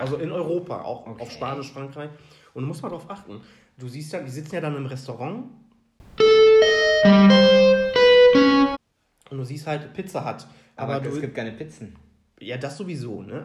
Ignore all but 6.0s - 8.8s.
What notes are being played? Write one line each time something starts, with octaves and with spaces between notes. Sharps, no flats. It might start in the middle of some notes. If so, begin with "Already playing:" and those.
A4
D#5
G3
C5
B4
C#4